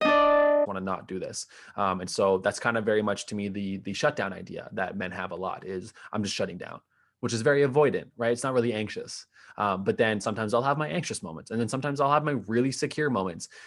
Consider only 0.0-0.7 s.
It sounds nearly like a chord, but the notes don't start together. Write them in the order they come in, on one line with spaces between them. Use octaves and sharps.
D#5 D4 D5